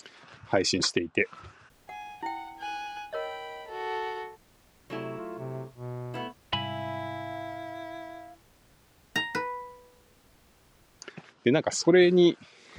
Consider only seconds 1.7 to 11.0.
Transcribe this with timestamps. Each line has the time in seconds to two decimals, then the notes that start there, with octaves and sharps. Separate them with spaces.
1.89 F#5 G#5
2.23 E4 F#5 G5
2.58 G#5 F#6
3.13 A#4 C#5 D#5 G5 B5
3.68 F#4 A4
4.90 C3 F#3 A3 E4
5.17 F4
5.38 C3
5.75 B2
6.14 A3 B3 E4
6.53 G#2 C3 G3 E4 E5 F5 G#5 B5
9.16 A#5
9.35 B4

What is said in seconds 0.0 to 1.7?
配信していて、